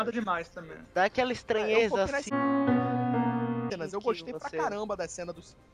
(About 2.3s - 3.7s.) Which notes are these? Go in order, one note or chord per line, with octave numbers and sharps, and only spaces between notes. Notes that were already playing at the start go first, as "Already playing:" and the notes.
Already playing: A#2 B3 C#4
B2 B3
A#3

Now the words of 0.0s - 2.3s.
nada demais também. Dá aquela É, eu estranheza foquei nas assim.